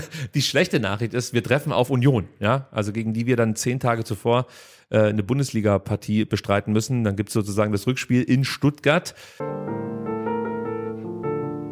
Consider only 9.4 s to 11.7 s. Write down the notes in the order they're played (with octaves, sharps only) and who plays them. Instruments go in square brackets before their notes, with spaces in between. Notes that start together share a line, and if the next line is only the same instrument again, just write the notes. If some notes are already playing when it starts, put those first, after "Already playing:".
Already playing: [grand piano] D3 A#3 A4 C5
G3
A2 A#4
A2
A2 A4
A3 A#4
A3 A#4
A2 A4
A3
F3
D3 A4
D3